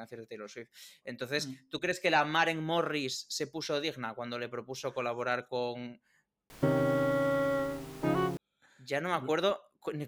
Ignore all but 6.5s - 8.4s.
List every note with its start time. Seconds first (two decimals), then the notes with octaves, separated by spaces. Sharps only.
6.63 C3 D#3 C#4
8.03 C#3 F3 D#4
8.15 F#4